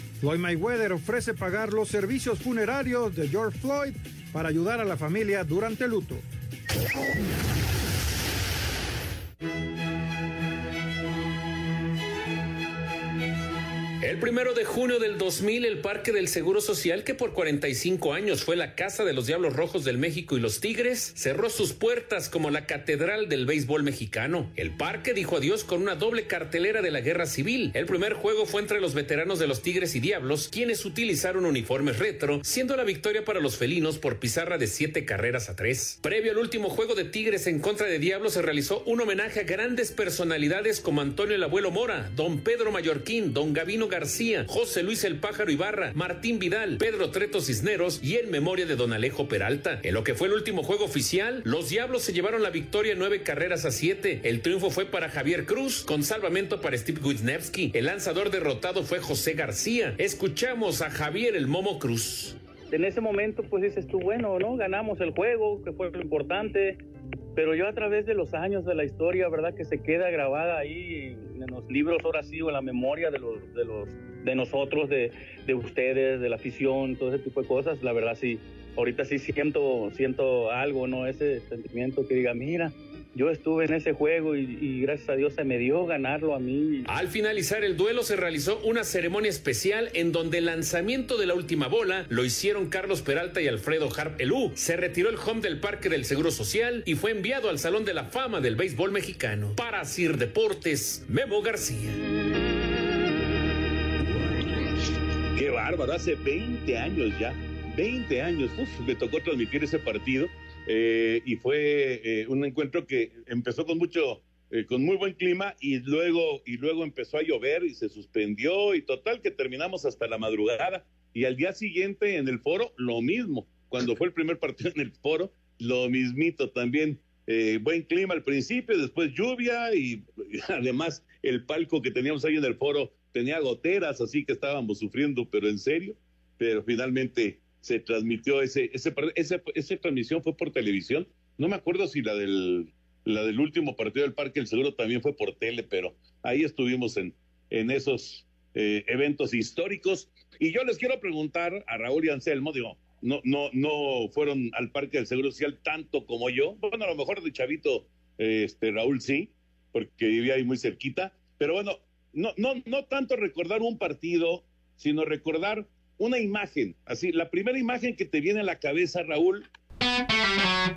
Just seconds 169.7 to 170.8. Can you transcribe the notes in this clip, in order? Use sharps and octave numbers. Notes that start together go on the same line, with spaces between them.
B3
A3
G3
G3
F#3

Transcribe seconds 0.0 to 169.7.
Floyd Mayweather ofrece pagar los servicios funerarios de George Floyd para ayudar a la familia durante el luto. El primero de junio del 2000, el Parque del Seguro Social, que por 45 años fue la casa de los Diablos Rojos del México y los Tigres, cerró sus puertas como la catedral del béisbol mexicano. El parque dijo adiós con una doble cartelera de la guerra civil. El primer juego fue entre los veteranos de los Tigres y Diablos, quienes utilizaron uniformes retro, siendo la victoria para los felinos por pizarra de siete carreras a tres. Previo al último juego de Tigres en contra de Diablos, se realizó un homenaje a grandes personalidades como Antonio el Abuelo Mora, Don Pedro Mallorquín, Don Gavino García, José Luis el Pájaro Ibarra, Martín Vidal, Pedro Treto Cisneros y en memoria de Don Alejo Peralta. En lo que fue el último juego oficial, los Diablos se llevaron la victoria nueve carreras a siete. El triunfo fue para Javier Cruz, con salvamento para Steve Wisniewski. El lanzador derrotado fue José García. Escuchamos a Javier el Momo Cruz. En ese momento, pues dices tú, bueno, ¿no? Ganamos el juego, que fue lo importante pero yo a través de los años de la historia, ¿verdad? Que se queda grabada ahí en los libros, ahora sí, o en la memoria de los, de los, de nosotros, de, de ustedes, de la afición, todo ese tipo de cosas, la verdad sí, ahorita sí siento, siento algo, ¿no? Ese sentimiento que diga, mira, yo estuve en ese juego y, y, gracias a Dios se me dio ganarlo a mí. Al finalizar el duelo se realizó una ceremonia especial en donde el lanzamiento de la última bola lo hicieron Carlos Peralta y Alfredo Harp Elú. Se retiró el home del Parque del Seguro Social y fue enviado al Salón de la Fama del Béisbol Mexicano. Para Sir Deportes, Memo García. Qué bárbaro, hace 20 años ya. 20 años. Uf, me tocó transmitir ese partido eh, y fue eh, un encuentro que empezó con mucho, eh, con muy buen clima y luego, y luego empezó a llover y se suspendió y total que terminamos hasta la madrugada y al día siguiente en el foro lo mismo. Cuando fue el primer partido en el foro, lo mismito también. buen clima al principio, después lluvia y, y además el palco que teníamos ahí en el foro tenía goteras, así que estábamos sufriendo, pero en serio. Pero finalmente se transmitió ese, ese, ese, esa transmisión fue por televisión. No me acuerdo si la del, la del último partido del Parque del Seguro también fue por tele, pero ahí estuvimos en, en esos eh, eventos históricos. Y yo les quiero preguntar a Raúl y Anselmo, digo, no, no, no fueron al Parque del Seguro Social tanto como yo. Bueno, a lo mejor de chavito, este, Raúl sí, porque vivía ahí muy cerquita. Pero bueno, no, no, no tanto recordar un partido, sino recordar una imagen, así, la primera imagen que te viene a la cabeza, Raúl,